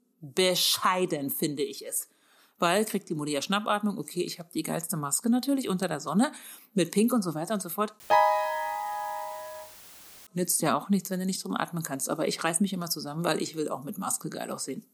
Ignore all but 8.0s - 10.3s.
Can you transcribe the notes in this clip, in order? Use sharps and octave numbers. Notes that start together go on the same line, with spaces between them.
D#5 G#5 A#5 B5